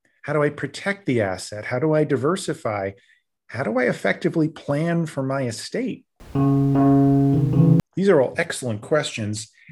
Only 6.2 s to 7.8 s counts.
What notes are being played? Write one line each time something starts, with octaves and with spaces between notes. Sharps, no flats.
C#3
C#3
C3 D#3
C#3 E3